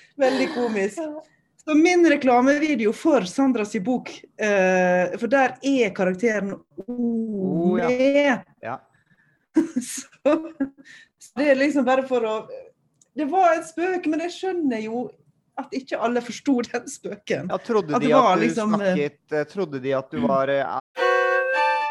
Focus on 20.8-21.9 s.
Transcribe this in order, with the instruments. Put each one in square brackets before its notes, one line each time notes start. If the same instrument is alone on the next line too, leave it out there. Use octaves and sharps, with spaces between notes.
[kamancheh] F#4 B4 [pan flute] C5
[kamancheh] D5 A5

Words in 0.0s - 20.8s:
veldig komisk. Så min reklamevideo for Sandras bok, eh, for der er karakteren O Oh, ja. Ja. så, så det er liksom bare for å Det var en spøk, men jeg skjønner jo at ikke alle forsto den spøken. Ja, trodde, de at at liksom, eh, snakket, eh, trodde de at du var eh,